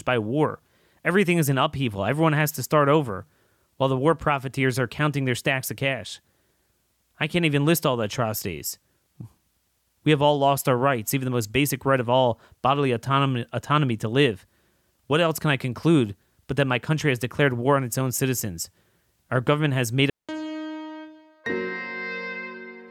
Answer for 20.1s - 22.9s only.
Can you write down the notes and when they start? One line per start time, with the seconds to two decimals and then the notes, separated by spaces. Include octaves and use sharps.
20.29 D#4
21.46 F#3 A#3 C5 A#6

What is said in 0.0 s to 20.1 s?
by war. Everything is in upheaval. Everyone has to start over, while the war profiteers are counting their stacks of cash. I can't even list all the atrocities. We have all lost our rights, even the most basic right of all bodily autonomy, autonomy to live. What else can I conclude but that my country has declared war on its own citizens? Our government has made